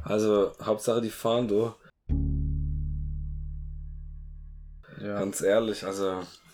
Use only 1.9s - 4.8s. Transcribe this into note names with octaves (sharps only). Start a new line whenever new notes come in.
D1 D2 C#4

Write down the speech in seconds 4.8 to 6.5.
Ja. Ganz ehrlich, also,